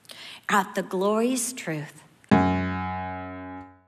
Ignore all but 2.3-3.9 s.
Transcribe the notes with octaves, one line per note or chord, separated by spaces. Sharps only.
F#2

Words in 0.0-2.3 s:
at the glorious truth